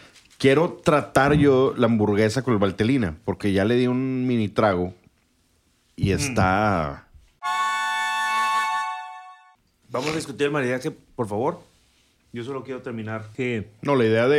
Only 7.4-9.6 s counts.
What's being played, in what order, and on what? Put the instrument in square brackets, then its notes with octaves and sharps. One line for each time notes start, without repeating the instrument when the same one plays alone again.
[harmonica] F#5 A5 C#6